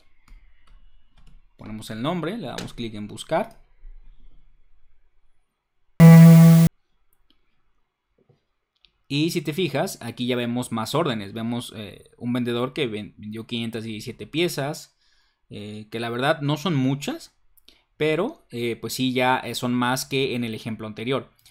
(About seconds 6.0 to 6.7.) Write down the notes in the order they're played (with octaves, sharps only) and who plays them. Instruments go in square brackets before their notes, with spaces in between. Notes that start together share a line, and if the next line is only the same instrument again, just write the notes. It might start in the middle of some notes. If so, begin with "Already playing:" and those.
Already playing: [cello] E3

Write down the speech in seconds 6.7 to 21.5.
Y si te fijas, aquí ya vemos más órdenes. Vemos eh, un vendedor que vendió 517 piezas, que la verdad no son muchas, pero pues sí ya son más que en el ejemplo anterior.